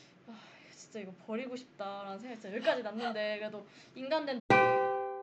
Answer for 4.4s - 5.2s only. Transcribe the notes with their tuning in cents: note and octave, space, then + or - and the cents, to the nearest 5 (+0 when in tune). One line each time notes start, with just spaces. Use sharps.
G4 +0 C5 -40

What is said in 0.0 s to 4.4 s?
아 진짜 이거 버리고 싶다라는 생각이 진짜 여기까지 났는데 그래도 인간된